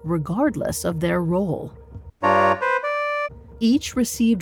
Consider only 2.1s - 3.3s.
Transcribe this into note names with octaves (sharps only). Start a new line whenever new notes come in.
G2 D4 F4 C#5 A#5
B4 C5
D5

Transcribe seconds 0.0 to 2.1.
regardless of their role.